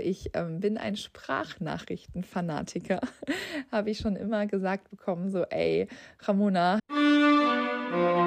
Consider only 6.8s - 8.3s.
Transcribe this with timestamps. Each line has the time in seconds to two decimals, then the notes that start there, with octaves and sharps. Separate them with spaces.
6.92 D4 D5
7.44 B3
7.91 F3